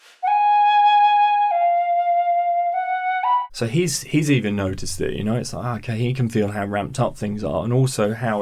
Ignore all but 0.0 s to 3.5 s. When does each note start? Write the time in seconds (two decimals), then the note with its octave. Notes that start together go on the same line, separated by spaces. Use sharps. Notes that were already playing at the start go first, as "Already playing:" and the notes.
0.23 F#5
0.27 G#5
1.51 F5
2.74 F#5
3.24 B5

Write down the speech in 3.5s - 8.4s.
So he's he's even noticed it, you know. It's like ah, okay, he can feel how ramped up things are, and also how